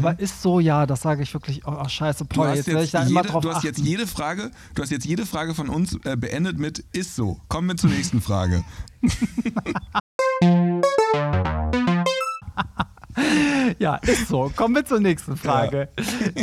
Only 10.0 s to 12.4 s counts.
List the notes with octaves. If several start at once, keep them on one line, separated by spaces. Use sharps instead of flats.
C5
F3
C#5
A4
D3
F#2
D#2
B3
F3
C5
E6